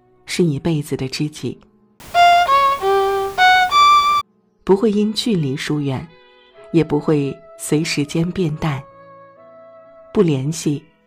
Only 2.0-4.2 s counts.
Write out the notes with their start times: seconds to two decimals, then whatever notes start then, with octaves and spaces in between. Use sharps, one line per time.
2.15 F5
2.48 C#5
2.82 G4
3.39 F#5
3.72 D6